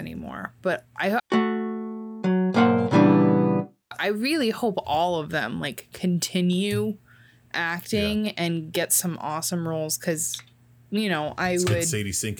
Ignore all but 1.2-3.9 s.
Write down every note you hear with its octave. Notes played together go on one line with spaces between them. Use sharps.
A3 F#4
F#3
B1 G#2 A#3 C5 F#5
A#2 C#3 E3 G3 B3 D4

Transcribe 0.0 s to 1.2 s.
anymore but i